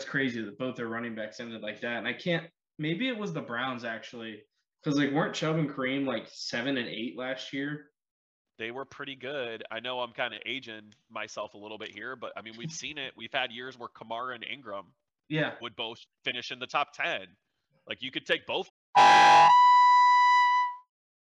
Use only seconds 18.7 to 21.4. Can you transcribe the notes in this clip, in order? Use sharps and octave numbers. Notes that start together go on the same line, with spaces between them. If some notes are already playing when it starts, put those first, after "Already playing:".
G5 G#5 B5
B5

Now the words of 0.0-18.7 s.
crazy that both their running backs ended like that." And I can't. Maybe it was the Browns actually, because like weren't Chubb and Kareem like seven and eight last year? They were pretty good. I know I'm kind of aging myself a little bit here, but I mean, we've seen it. We've had years where Kamara and Ingram Yeah, would both finish in the top 10. Like you could take both